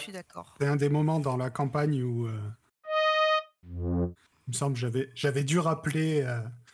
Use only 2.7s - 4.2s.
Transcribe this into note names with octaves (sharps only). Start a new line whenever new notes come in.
D#5
F2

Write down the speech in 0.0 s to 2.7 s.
je suis d'accord. C'est un des moments dans la campagne où, euh,